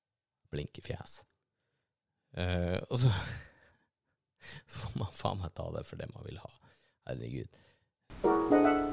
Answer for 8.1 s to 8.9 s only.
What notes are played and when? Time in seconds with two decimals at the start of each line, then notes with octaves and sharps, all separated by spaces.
8.24 E4 F#4 G#4 A#4 D5
8.50 D4 G#4 A4 C5 D#5 F#5
8.63 A4 E5 F#5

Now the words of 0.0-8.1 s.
Blinkefjes. Uh, og så får man faen meg ta det for det man vil ha. Herregud.